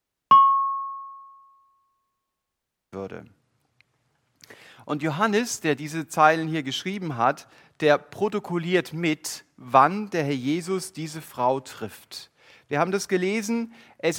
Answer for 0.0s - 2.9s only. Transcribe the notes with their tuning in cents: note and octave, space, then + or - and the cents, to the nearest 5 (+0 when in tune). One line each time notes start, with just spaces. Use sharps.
C#6 -25